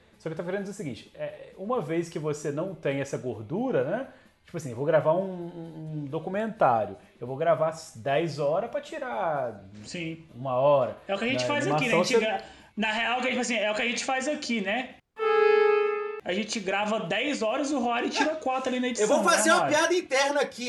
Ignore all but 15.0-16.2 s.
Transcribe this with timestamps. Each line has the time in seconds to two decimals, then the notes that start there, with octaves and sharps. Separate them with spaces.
15.19 G#4 A4